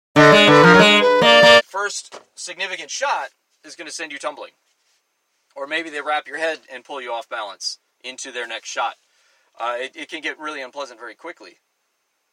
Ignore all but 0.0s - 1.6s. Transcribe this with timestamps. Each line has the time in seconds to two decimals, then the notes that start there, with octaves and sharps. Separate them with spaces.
0.16 D3 D#5
0.32 G#3 D5
0.47 D3 B4
0.64 F3 A#4
0.74 F#3
0.79 G#3
1.01 B4
1.21 A#3 D#5
1.26 D5
1.43 A#3